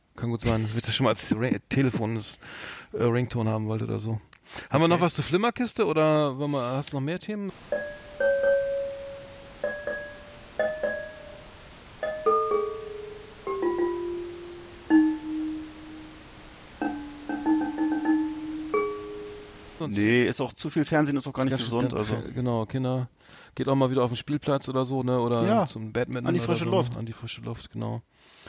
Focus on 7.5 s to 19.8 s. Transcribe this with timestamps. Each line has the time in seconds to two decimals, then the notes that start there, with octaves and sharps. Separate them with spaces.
7.72 D5
8.20 C#5
8.43 C#5
9.64 D5
9.87 D5
10.59 D#5
10.83 D5
12.03 D#5
12.26 A4
12.51 G#4
13.47 G4
13.62 F4
13.79 F4
14.90 D#4
16.82 D4
17.29 D4
17.46 D#4
17.61 D4
17.78 D#4
17.92 D4
18.05 D#4
18.74 G#4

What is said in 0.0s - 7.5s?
kann gut sein. Das wird ja schon mal als Telefon das äh, Ringtone haben wollte oder so. Haben wir noch was zur Flimmerkiste oder wollen wir, hast du noch mehr Themen?